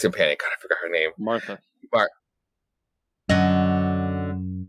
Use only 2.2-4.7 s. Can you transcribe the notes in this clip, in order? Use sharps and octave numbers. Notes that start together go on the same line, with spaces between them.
F#2 D3 F#3 D#5